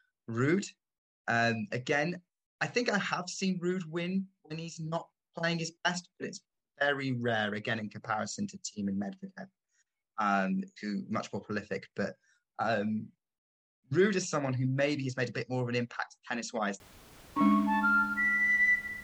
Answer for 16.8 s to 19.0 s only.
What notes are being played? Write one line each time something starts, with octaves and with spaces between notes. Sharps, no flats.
G#3 C#4 D4 C#6
A5
F6
B6